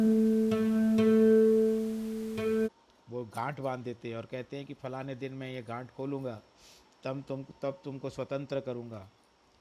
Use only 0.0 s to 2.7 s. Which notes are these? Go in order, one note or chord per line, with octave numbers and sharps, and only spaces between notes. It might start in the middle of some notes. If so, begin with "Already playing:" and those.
Already playing: A3
A3
A3
A3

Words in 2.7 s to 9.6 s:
वो गांठ बाँध देते हैं और कहते हैं कि फलाने दिन मैं ये गांठ खोलूँगा, तब तुम, तब तुमको स्वतंत्र करूँगा।